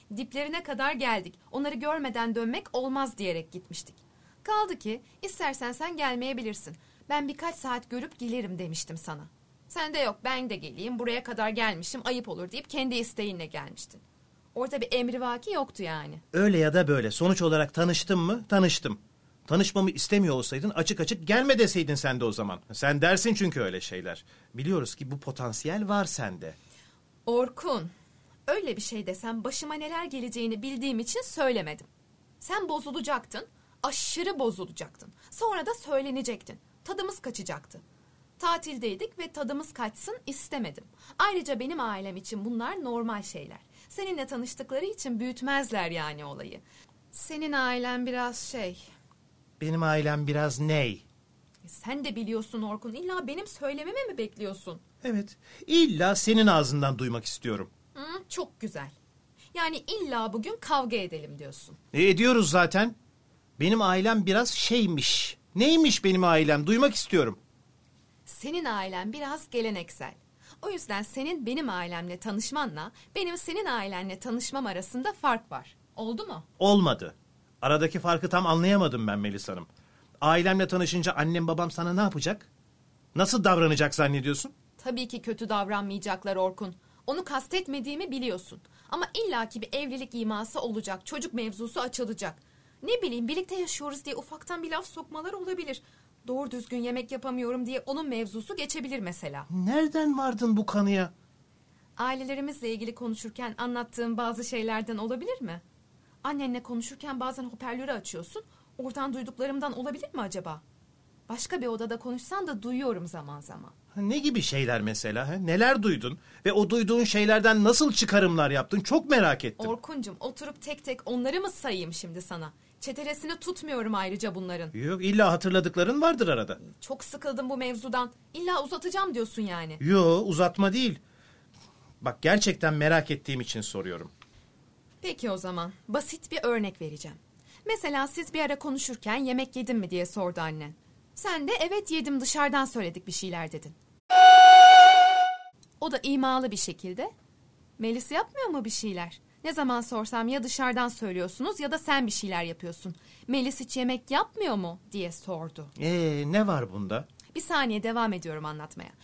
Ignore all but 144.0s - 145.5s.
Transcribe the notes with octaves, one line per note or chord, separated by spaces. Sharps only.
F#5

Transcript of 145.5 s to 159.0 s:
O da imalı bir şekilde Melis yapmıyor mu bir şeyler? Ne zaman sorsam ya dışarıdan söylüyorsunuz ya da sen bir şeyler yapıyorsun. Melis hiç yemek yapmıyor mu diye sordu. Ee ne var bunda? Bir saniye devam ediyorum anlatmaya.